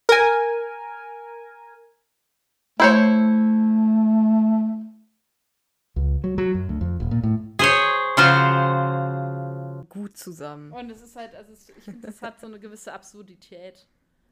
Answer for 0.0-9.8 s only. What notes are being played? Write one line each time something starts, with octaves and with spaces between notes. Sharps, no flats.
A#4 G#5
A3 E4 C5 C#5
C#2
F#3
F#3
F#2
D2
F2
D#1
A#2
A2
G#4 C5 C#5
C#3 F3 F4 F#4 C5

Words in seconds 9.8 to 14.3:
gut zusammen. Und es ist halt, also es, ich finde, es hat so eine gewisse Absurdität.